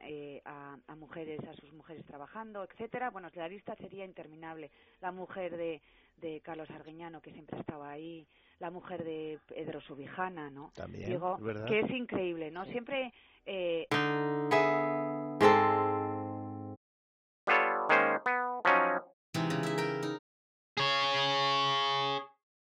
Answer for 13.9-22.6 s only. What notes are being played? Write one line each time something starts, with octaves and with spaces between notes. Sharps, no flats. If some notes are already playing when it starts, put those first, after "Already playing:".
D3 D#4
B3 G#4 E5
G#2 G#3 C4 A4
G3 B3 F4 A4 C#5
D#3 G#3 A#3 C#4 C5
B3
F3 F#3 C#4 D#4
C3 E3 G#3 D#4
C#3
E4 E5
A#4 G5
D#4
G#4 C#5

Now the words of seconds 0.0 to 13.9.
eh, a, a mujeres, a sus mujeres trabajando, etcétera. Bueno, la lista sería interminable. La mujer de, de Carlos Arguiñano, que siempre estaba ahí, la mujer de Pedro Subijana, ¿no? También, Digo, verdad. que es increíble, ¿no? Siempre eh,